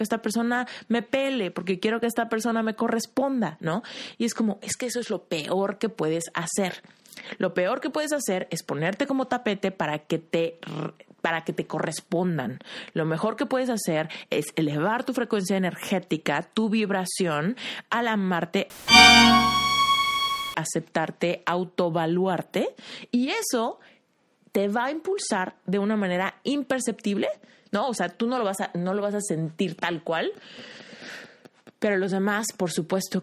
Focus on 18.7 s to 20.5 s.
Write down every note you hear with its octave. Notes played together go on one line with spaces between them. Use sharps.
C#2 A#3 F#5 A#5 D6 G6
C#6